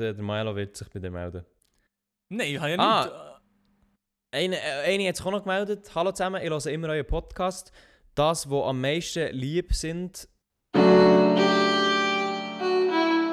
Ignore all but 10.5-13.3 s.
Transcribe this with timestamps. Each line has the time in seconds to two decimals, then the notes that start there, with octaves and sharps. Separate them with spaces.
10.74 C#3 F#3 A3 D4 F#4
11.36 G4
12.60 F#4
12.91 E4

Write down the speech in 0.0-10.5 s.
Äh, Der Milo wird sich bei dir melden. Nein, ich habe ja Ah. nicht. Eine, äh, eine hat sich auch noch gemeldet. Hallo zusammen, ich höre immer euren Podcast. Das, was am meisten lieb sind,